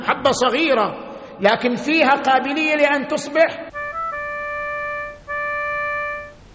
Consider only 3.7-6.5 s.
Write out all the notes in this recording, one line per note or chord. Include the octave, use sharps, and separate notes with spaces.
D5
E5
D5
D5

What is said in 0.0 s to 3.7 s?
حبة صغيرة. لكن فيها قابلية لأن تصبح